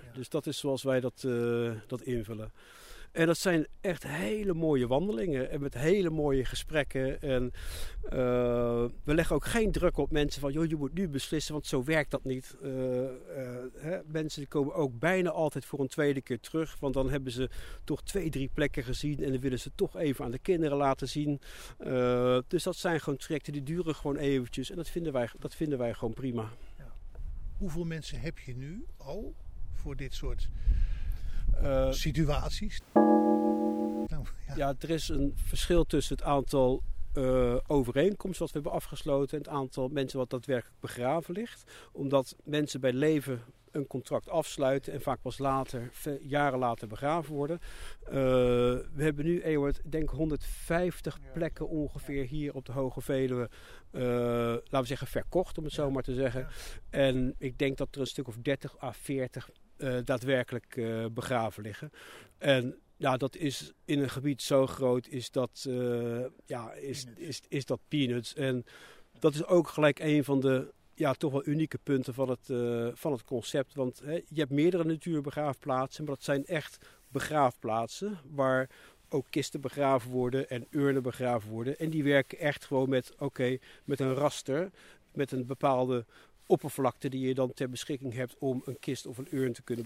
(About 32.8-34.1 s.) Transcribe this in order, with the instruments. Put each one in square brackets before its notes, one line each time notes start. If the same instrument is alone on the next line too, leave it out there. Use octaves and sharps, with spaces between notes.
[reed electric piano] A3 D#4 F4 B4 D5 G#5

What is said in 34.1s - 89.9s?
Nou, ja. ja. er is een verschil tussen het aantal uh, overeenkomsten wat we hebben afgesloten en het aantal mensen wat daadwerkelijk begraven ligt. Omdat mensen bij leven een contract afsluiten en vaak pas later, jaren later begraven worden. Eh, we hebben nu, Ewart, denk ik 150 Ja. plekken ongeveer hier op de Hoge Veluwe, eh, laten we zeggen, verkocht om het zo maar te zeggen. En ik denk dat er een stuk of 30 à 40 eh, daadwerkelijk eh, begraven liggen. En ja, dat is in een gebied zo groot, is dat, eh, ja, is, Peanuts. is, is dat peanuts. En dat is ook gelijk een van de ja, toch wel unieke punten van het, van het concept. Want hè, je hebt meerdere natuurbegraafplaatsen, maar dat zijn echt begraafplaatsen waar ook kisten begraven worden en urnen begraven worden. En die werken echt gewoon met, oké, met een raster, met een bepaalde oppervlakte die je dan ter beschikking hebt om een kist of een urn te kunnen